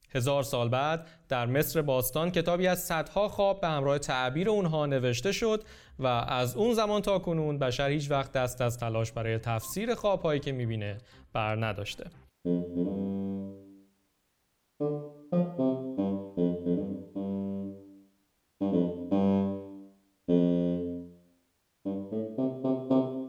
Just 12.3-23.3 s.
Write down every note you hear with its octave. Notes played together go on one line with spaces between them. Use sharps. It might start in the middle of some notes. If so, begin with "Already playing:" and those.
F2
F2
G2
D3
F3
C3
G2
F2
F2
G2
G2
G2
F2
G2
F2
G2
A2
C3
C3
C3